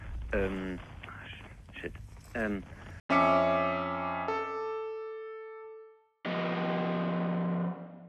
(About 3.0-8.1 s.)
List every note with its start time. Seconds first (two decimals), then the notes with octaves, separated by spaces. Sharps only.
3.09 F2 C#4 E5 D6 C#7
4.28 A4
6.26 F3 B3 G4 D#5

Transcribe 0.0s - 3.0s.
Ähm, sh- shit. Ähm,